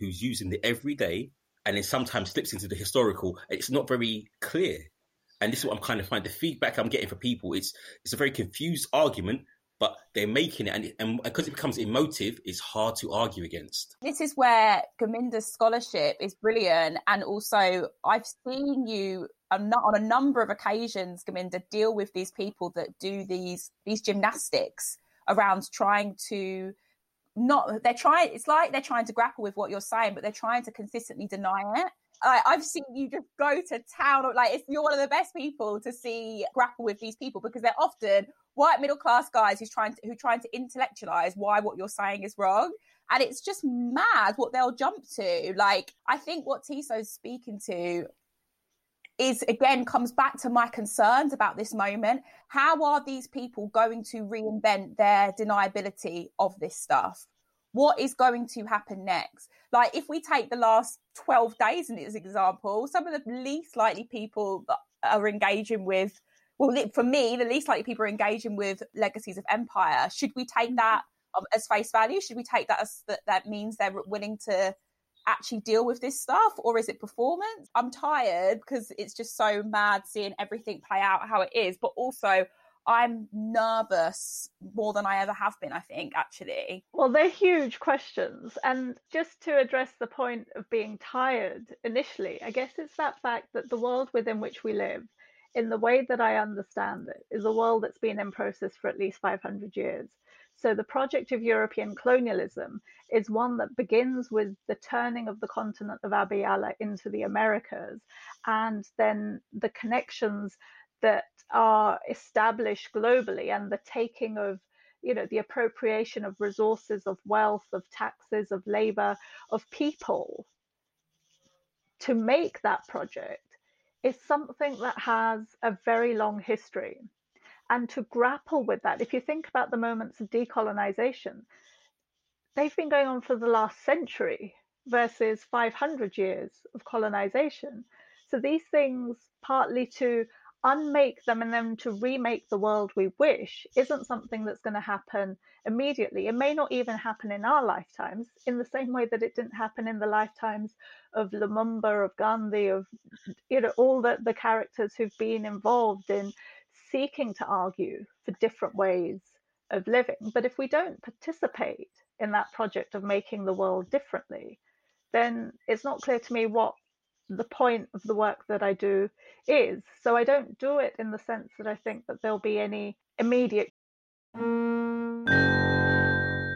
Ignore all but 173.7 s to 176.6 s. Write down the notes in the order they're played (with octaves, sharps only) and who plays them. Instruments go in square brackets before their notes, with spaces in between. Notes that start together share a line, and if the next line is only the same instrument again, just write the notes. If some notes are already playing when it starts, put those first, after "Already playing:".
[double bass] A#3
[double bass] F#1 [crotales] G6 A#6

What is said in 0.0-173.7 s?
who's using the everyday and then sometimes slips into the historical? It's not very clear. And this is what I'm kind of finding. The feedback I'm getting from people, it's it's a very confused argument, but they're making it, and, and because it becomes emotive, it's hard to argue against. This is where Gurminder's scholarship is brilliant, and also I've seen you on a number of occasions, Gurminder, deal with these people that do these these gymnastics around trying to not they're trying it's like they're trying to grapple with what you're saying but they're trying to consistently deny it. I, I've seen you just go to town like you're one of the best people to see grapple with these people because they're often white middle class guys who's trying to who trying to intellectualize why what you're saying is wrong. And it's just mad what they'll jump to. Like i think what Tissot's speaking to is again comes back to my concerns about this moment. How are these people going to reinvent their deniability of this stuff? What is going to happen next? Like, if we take the last 12 days as an example, some of the least likely people are engaging with, well, for me, the least likely people are engaging with legacies of empire. Should we take that um, as face value? Should we take that as that, that means they're willing to actually deal with this stuff or is it performance? I'm tired because it's just so mad seeing everything play out how it is, but also I'm nervous more than I ever have been, I think, actually. Well, they're huge questions. And just to address the point of being tired initially, I guess it's that fact that the world within which we live, in the way that I understand it, is a world that's been in process for at least 500 years. So the project of European colonialism is one that begins with the turning of the continent of Abya into the Americas and then the connections that are established globally and the taking of you know the appropriation of resources of wealth of taxes of labor of people to make that project is something that has a very long history and to grapple with that. If you think about the moments of decolonization, they've been going on for the last century versus 500 years of colonization. So these things, partly to unmake them and then to remake the world we wish, isn't something that's going to happen immediately. It may not even happen in our lifetimes, in the same way that it didn't happen in the lifetimes of Lumumba, of Gandhi, of you know all the, the characters who've been involved in seeking to argue for different ways of living. But if we don't participate in that project of making the world differently, then it's not clear to me what the point of the work that I do is. So I don't do it in the sense that I think that there'll be any immediate